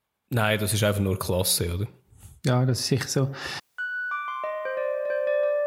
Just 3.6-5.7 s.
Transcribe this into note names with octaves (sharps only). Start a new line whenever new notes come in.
F#6
D6
C6
D#5
C5
D5
D5
C5
D5
D5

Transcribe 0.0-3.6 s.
Nein, das ist einfach nur Klasse, oder? Ja, das ist sicher so.